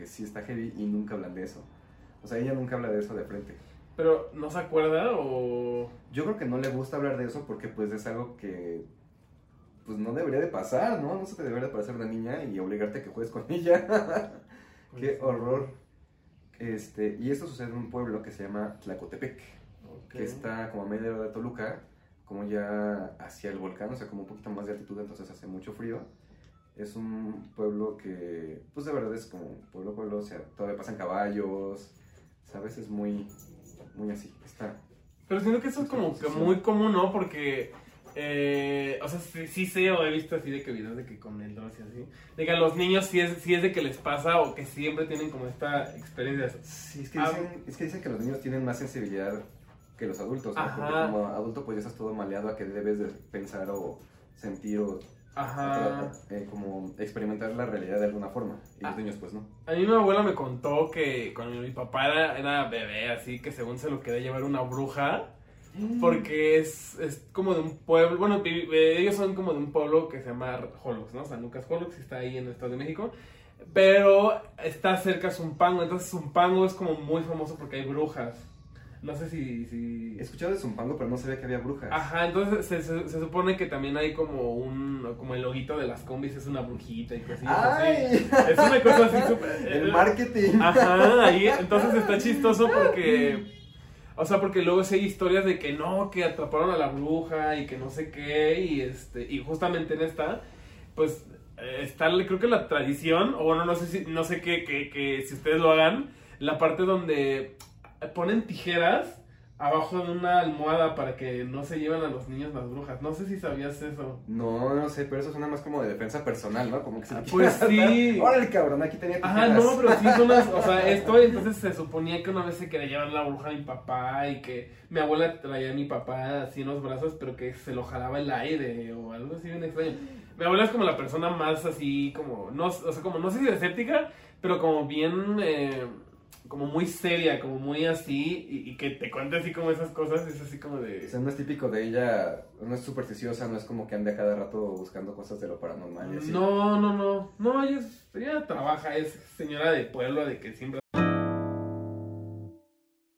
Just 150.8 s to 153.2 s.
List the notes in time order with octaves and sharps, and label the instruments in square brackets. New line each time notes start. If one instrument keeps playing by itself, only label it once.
[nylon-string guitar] G#2 F3 B3 [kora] D4 E4 D#5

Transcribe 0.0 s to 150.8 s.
que sí está heavy y nunca hablan de eso. O sea, ella nunca habla de eso de frente. Pero, ¿no se acuerda o...? Yo creo que no le gusta hablar de eso porque pues es algo que pues no debería de pasar, ¿no? No se te debería de parecer una niña y obligarte a que juegues con ella. Qué horror. Este, y esto sucede en un pueblo que se llama Tlacotepec, que está como a medio de Toluca, como ya hacia el volcán, o sea, como un poquito más de altitud, entonces hace mucho frío. Es un pueblo que, pues de verdad es como pueblo, pueblo, o sea, todavía pasan caballos, ¿sabes? Es muy, muy así, está. Pero siento que eso es como que muy común, ¿no? Porque eh, o sea, sí, sé o he visto así de que videos de que con el y así. De que a los niños sí es, sí es de que les pasa o que siempre tienen como esta experiencia. Sí, es que, ah. dicen, es que dicen que los niños tienen más sensibilidad que los adultos, Porque como adulto pues ya estás todo maleado a que debes de pensar o sentir o Ajá. Eh, como experimentar la realidad de alguna forma. Y los ah. niños, pues no. A mí mi abuela me contó que cuando mi papá era, era bebé, así que según se lo quería llevar una bruja, porque es, es, como de un pueblo, bueno, ellos son como de un pueblo que se llama Holux, ¿no? San Lucas Holux, está ahí en el Estado de México. Pero está cerca Zumpango, entonces Zumpango es como muy famoso porque hay brujas. No sé si... si... He escuchado de Zumpango, pero no sabía que había brujas. Ajá, entonces se, se, supone que también hay como un... Como el loguito de las combis es una brujita y cosas así. Es una cosa así súper... El marketing. Ajá, ahí entonces está chistoso porque o sea, porque luego sí hay historias de que no, que atraparon a la bruja y que no sé qué, y este, y justamente en esta, pues, está, creo que la tradición, o bueno, no sé si, no sé qué, que, que si ustedes lo hagan, la parte donde ponen tijeras abajo de una almohada para que no se lleven a los niños las brujas. No sé si sabías eso. No, no sé, pero eso suena más como de defensa personal, ¿no? Como que se Pues sí. Órale, cabrón, aquí tenía tijeras. Ajá, no, pero sí son las, o sea, esto entonces se suponía que una vez se quería llevar la bruja a mi papá y que mi abuela traía a mi papá así en los brazos, pero que se lo jalaba el aire o algo así bien extraño. Mi abuela es como la persona más así como, no, o sea, como no sé si escéptica, pero como bien... Eh, como muy seria, como muy así, y, y que te cuente así como esas cosas, es así como de... O sea, no es típico de ella, no es supersticiosa, no es como que ande cada rato buscando cosas de lo paranormal y así. No, no, no, no, ella, es- ella trabaja, es señora de pueblo, de que siempre